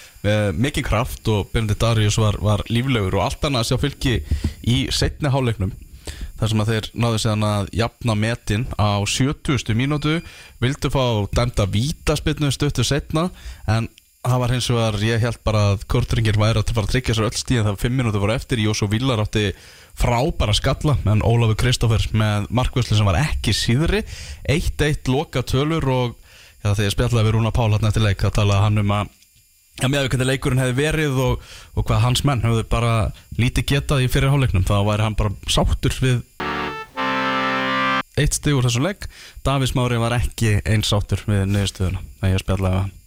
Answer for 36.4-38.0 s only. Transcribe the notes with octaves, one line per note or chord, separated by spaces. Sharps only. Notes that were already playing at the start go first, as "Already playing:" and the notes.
Already playing: D2 D3 F#3 A#3 A4
C3 G3 C4 A4
G4